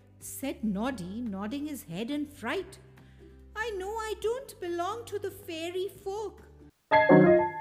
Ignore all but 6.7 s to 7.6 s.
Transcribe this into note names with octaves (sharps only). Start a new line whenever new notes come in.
D#5 A5 G#6 C7
D#3 F#3 D#4 F#4 C5 C#5
F4 D#5
A5